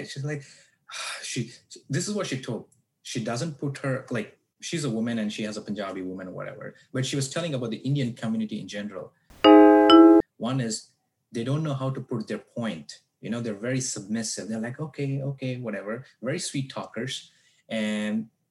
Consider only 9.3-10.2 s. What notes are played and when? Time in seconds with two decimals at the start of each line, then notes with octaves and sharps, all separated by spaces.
9.44 D#4 G#4 C5 E5 G#5
9.90 E4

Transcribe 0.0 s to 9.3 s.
She's like, she, this is what she told. She doesn't put her, like, she's a woman and she has a Punjabi woman or whatever. But she was telling about the Indian community in general.